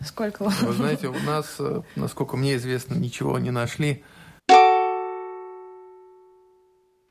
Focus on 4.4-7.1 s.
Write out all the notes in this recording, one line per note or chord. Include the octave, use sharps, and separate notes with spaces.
F#4 A4 D6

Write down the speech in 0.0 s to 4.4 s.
Сколько? Вы знаете, у нас, насколько мне известно, ничего не нашли,